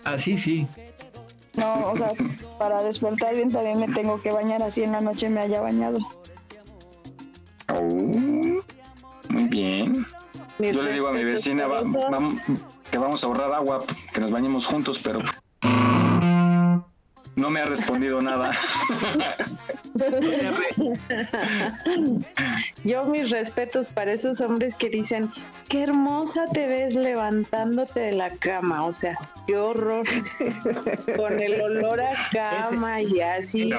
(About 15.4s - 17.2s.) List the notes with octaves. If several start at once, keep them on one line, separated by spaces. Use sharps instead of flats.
A2 B3
F3
F3